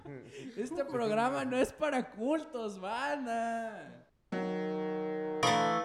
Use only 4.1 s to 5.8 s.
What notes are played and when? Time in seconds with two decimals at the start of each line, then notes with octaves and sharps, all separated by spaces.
4.32 D#3 F#3
5.43 D3 E3 A3 F5 A#5 B5 C#6 D#6